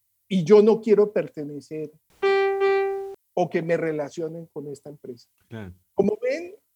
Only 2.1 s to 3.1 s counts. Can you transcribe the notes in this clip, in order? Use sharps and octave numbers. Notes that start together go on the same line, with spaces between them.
G4
G4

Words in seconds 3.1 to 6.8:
o que me relacionen con esta empresa. Como ven,